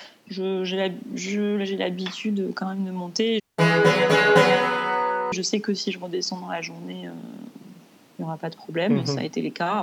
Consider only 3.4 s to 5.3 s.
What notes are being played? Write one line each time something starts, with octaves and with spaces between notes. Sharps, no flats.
E3 G#3
F#3 B3
G#3 C#4
F#3 B3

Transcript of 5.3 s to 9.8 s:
je sais que si je redescends dans la journée, euh, il n'y aura pas de problème. Mhm. Ça a été le cas.